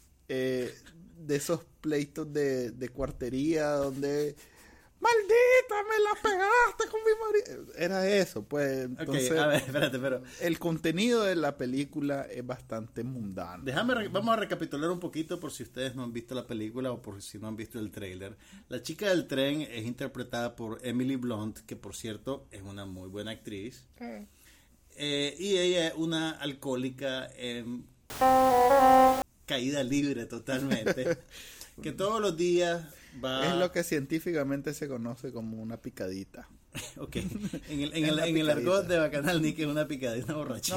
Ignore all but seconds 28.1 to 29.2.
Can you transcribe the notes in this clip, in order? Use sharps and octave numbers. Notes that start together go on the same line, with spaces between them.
C4
B3
C#4
C4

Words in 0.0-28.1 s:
eh, de esos pleitos de, de cuartería donde maldita me la pegaste con mi marido era eso pues entonces a ver, espérate, pero el contenido de la película es bastante mundano. Déjame vamos a recapitular un poquito por si ustedes no han visto la película o por si no han visto el trailer la chica del tren es interpretada por Emily Blunt que por cierto es una muy buena actriz. Eh, y ella es una alcohólica en